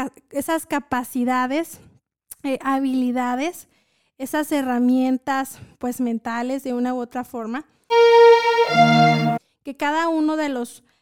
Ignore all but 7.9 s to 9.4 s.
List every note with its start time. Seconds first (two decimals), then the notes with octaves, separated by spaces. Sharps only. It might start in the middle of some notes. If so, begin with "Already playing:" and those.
Already playing: A#4
8.70 D#3 A#3 F5